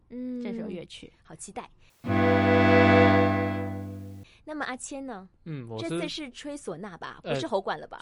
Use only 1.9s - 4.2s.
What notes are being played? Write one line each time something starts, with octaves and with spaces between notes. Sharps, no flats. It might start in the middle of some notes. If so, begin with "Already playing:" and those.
G2 B3 E4